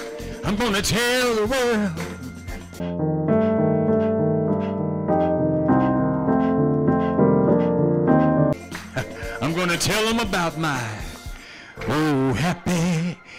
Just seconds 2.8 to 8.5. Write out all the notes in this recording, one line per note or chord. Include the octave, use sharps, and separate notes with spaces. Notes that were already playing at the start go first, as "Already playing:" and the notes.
Already playing: F2
D#3
G2 A3
D#3
G2 A3
D#3
G2
D#3
F2 D#4 G4
C3 D#3
C2 C4 D#4
C3 D#3
F2 A3 C4
D3 F3
F2 A3 C4
C3 D#3 G3 A#3
F2 A#3 D4
D3 F3
D#2 C4 D#4
D3 D4